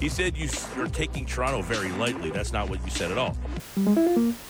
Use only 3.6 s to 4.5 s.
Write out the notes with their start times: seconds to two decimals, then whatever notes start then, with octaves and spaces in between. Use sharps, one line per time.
3.77 G3
3.87 G#3
3.97 E4
4.07 F4
4.17 A#3